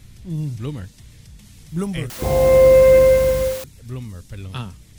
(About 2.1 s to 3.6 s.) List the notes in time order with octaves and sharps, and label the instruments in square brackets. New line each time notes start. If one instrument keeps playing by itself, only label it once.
[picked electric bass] G1 C#2 [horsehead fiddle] C5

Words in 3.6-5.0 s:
Eh, Bloomer, perdón. Ah,